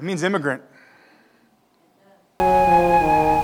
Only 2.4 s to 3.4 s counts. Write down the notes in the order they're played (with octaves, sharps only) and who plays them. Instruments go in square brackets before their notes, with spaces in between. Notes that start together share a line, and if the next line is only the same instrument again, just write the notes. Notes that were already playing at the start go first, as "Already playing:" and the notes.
Already playing: [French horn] F#3 [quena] G#5
[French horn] F3
D#3